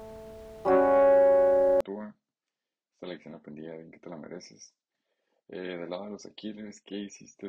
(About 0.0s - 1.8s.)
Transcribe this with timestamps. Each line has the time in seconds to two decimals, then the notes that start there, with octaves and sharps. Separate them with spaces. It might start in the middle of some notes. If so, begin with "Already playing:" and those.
Already playing: A3
0.65 G3 C#4 F#4 C#5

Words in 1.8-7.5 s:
tuya. Esta lección aprendida bien que te la mereces. Eh, del lado de los Aquiles, ¿qué hiciste